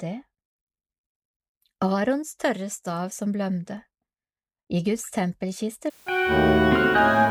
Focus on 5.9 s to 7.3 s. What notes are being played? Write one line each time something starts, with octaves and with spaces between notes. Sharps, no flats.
F#4 G5
D#2 A2
C4 F6
A2 D#5 G#5 F#6 G6
A#3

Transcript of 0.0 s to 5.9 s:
det. Arons tørre stav som blømde, i Guds tempelkiste